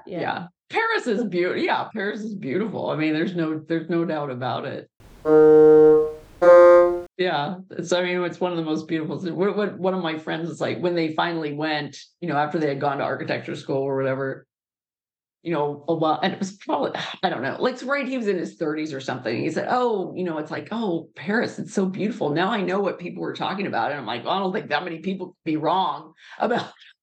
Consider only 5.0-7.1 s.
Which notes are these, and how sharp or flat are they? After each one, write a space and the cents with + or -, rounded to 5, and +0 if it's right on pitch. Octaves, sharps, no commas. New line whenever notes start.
D#3 -15
F3 +5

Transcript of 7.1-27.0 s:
Yeah, So I mean, it's one of the most beautiful. What, what one of my friends is like when they finally went, you know, after they had gone to architecture school or whatever. you know, a while, and it was probably, I don't know, like right, he was in his 30s or something. He said, Oh, you know, it's like, oh, Paris, it's so beautiful. Now I know what people were talking about. And I'm like, well, I don't think that many people could be wrong about.